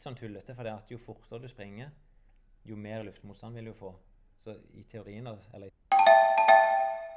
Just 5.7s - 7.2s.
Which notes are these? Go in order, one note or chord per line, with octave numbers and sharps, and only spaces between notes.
G5
A5
E5 G5
A5
E5 G5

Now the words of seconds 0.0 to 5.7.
sånn tullete, for jo fortere du springer, jo mer luftmotstand vil du få. Så i teorien, eller